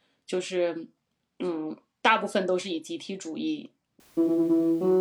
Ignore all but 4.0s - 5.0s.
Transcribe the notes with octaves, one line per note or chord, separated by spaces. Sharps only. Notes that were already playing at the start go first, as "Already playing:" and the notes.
E3
E3
E3
E3
F#3